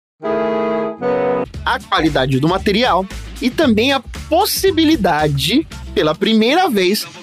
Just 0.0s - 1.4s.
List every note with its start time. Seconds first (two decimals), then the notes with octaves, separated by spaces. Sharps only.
0.22 D#3 A3 E4 G#4
1.00 F#2 C#3 F#3 B3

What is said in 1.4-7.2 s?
a qualidade do material e também a possibilidade, pela primeira vez,